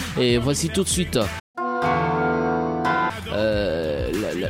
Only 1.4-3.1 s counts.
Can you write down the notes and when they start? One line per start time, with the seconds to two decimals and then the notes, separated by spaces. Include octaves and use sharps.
1.57 B3 F4
1.82 E2 A2 D3 G4 F5 C#6
2.85 F3 F#3 F4 B4 G5 D#6